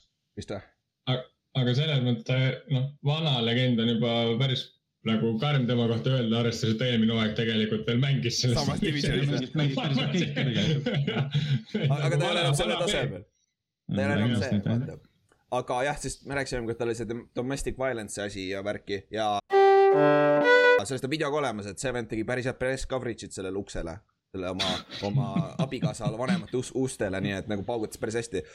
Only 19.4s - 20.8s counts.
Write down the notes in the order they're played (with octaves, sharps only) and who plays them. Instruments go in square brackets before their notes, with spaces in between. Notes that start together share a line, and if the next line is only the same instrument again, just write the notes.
[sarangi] G4
D3
B4